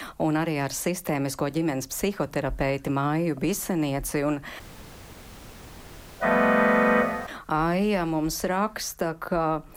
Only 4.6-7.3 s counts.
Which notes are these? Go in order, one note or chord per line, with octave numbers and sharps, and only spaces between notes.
F3 G3 A3 B3 B4 D#5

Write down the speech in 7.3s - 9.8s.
Aija mums raksta, ka